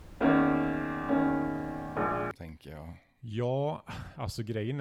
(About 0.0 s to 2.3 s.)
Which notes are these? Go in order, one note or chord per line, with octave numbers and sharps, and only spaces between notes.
E2 D#3 A#3 C#4
E2 D#3 A#3 C#4
A#1 A#2 G#3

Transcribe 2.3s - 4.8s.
tänker jag. Ja, alltså grejen